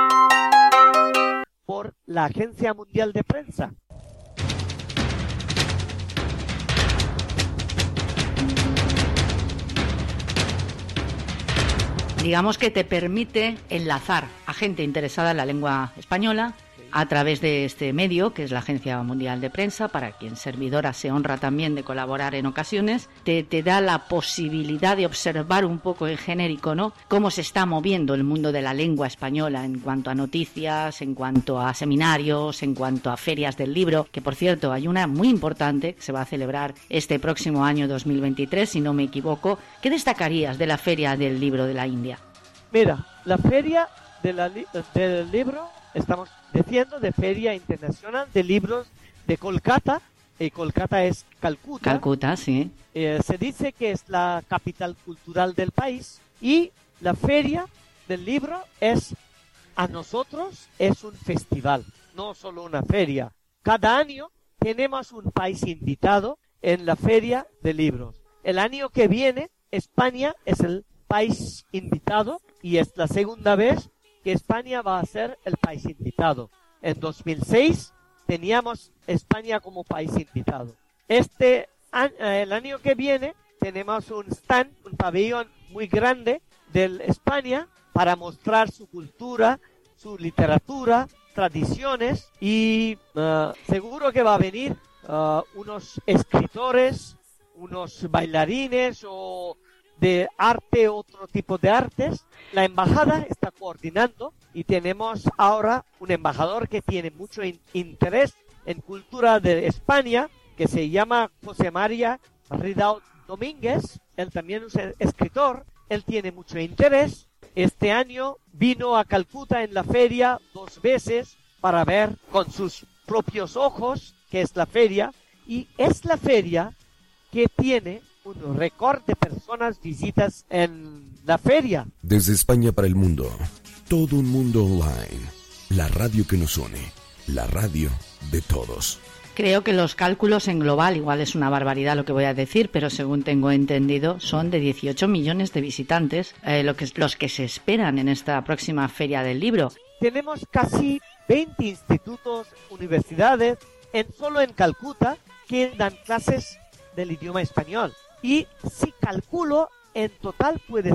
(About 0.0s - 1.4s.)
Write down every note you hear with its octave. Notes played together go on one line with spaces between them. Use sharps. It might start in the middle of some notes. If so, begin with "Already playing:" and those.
Already playing: C4 G4
C6
G4 A#5
G#5
C4 G5
D#5
G4 D#5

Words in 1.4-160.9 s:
por la Agencia Mundial de Prensa. Digamos que te permite enlazar a gente interesada en la lengua española a través de este medio, que es la Agencia Mundial de Prensa, para quien servidora se honra también de colaborar en ocasiones, te, te, da la posibilidad de observar un poco en genérico, ¿no? Cómo se está moviendo el mundo de la lengua española en cuanto a noticias, en cuanto a seminarios, en cuanto a ferias del libro, que por cierto hay una muy importante que se va a celebrar este próximo año 2023, si no me equivoco. ¿Qué destacarías de la Feria del Libro de la India? Mira, la Feria del Libro estamos diciendo de Feria Internacional de Libros de Kolkata. Y Kolkata es Calcuta. Calcuta, sí. Eh, se dice que es la capital cultural del país y la feria del libro es, a nosotros, es un festival, no solo una feria. Cada año tenemos un país invitado en la feria de libros. El año que viene, España es el país invitado y es la segunda vez que España va a ser el país invitado. En 2006 teníamos España como país invitado. Este eh, el año que viene tenemos un stand, un pabellón muy grande de España para mostrar su cultura, su literatura, tradiciones y uh, seguro que va a venir uh, unos escritores, unos bailarines o de arte, otro tipo de artes. La embajada está coordinando y tenemos ahora un embajador que tiene mucho interés en cultura de España, que se llama José María Ridao Domínguez. Él también es escritor, él tiene mucho interés. Este año vino a Calcuta en la feria dos veces para ver con sus propios ojos que es la feria y es la feria que tiene un récord de personas visitas en la feria. Desde España para el mundo, todo un mundo online, la radio que nos une, la radio de todos. Creo que los cálculos en global, igual es una barbaridad lo que voy a decir, pero según tengo entendido, son de 18 millones de visitantes eh, lo que, los que se esperan en esta próxima feria del libro. Tenemos casi 20 institutos, universidades, en solo en Calcuta, que dan clases del idioma español y si calculo en total puede